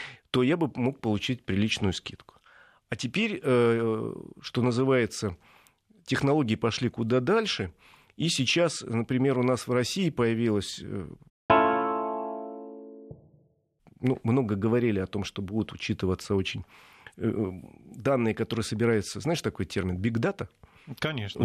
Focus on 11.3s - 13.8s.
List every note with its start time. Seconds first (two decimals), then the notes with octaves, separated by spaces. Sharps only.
11.50 A3 C#4 E4 F4